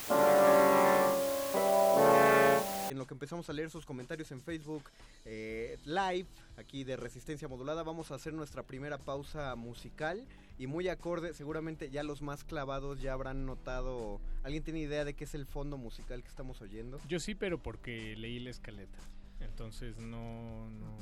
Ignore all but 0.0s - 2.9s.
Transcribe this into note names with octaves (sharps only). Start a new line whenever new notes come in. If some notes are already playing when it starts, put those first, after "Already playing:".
F#1 D3 G3 C#4 D4 F4
C#5 G#5
G3 B4 E5
C#3 F3 A3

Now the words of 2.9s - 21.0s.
en lo que empezamos a leer sus comentarios en Facebook eh, Live, aquí de Resistencia Modulada, vamos a hacer nuestra primera pausa musical y muy acorde, seguramente ya los más clavados ya habrán notado, ¿alguien tiene idea de qué es el fondo musical que estamos oyendo? Yo sí, pero porque leí la escaleta. Entonces no, no.